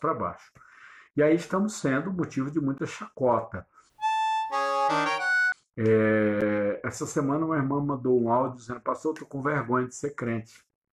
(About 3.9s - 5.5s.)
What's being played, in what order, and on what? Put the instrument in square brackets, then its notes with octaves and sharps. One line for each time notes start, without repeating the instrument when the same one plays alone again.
[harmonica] A5
C#4 G#4
D#3 D4
A#4 C#5 G5
F#5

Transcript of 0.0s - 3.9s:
para baixo. E aí estamos sendo motivo de muita chacota.